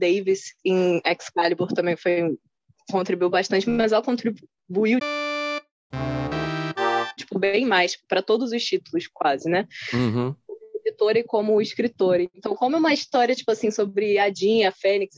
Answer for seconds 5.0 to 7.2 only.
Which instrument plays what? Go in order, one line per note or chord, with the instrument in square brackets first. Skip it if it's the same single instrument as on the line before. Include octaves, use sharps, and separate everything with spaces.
[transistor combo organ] D4 D5
[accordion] D2 [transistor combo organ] C3
[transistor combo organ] D#3 E4 G4
[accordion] A#2 G4 [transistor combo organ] G5 A5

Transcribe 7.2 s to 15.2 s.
tipo, bem mais para todos os títulos, quase, né? Uhum e como escritora. Então, como é uma história, tipo assim, sobre a Jean, a Fênix,